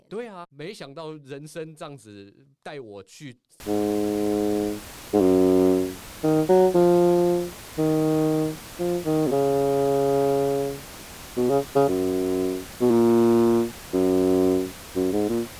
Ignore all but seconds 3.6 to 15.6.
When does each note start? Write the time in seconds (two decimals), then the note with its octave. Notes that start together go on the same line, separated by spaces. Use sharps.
3.67 G#2
5.13 G#2
5.21 F#2
6.24 D#3
6.49 F#3
6.74 F3
7.78 D#3
8.79 F3
9.05 D#3
9.27 B2
9.31 C#3
11.37 B2
11.49 C#3
11.75 C#3
11.88 F#2
12.81 B2
12.90 A#2
13.93 F#2
14.96 F#2
15.12 G#2
15.29 A#2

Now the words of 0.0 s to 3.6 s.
对啊，没想到人生这样子带我去